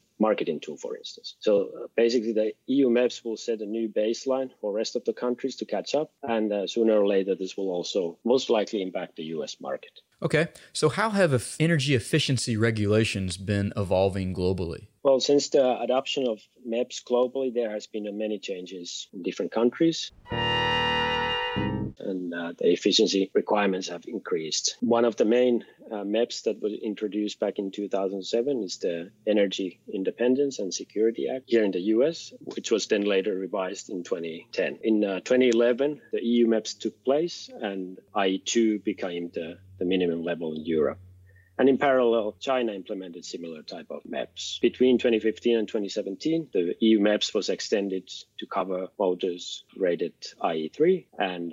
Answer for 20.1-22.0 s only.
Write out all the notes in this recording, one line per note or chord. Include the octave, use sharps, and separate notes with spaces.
D#1 A#2 G4 A4 B4 A#5
C2 G#2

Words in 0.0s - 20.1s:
marketing tool, for instance. So uh, basically, the EU MEPS will set a new baseline for rest of the countries to catch up, and uh, sooner or later, this will also most likely impact the US market. Okay, so how have energy efficiency regulations been evolving globally? Well, since the adoption of MEPS globally, there has been many changes in different countries,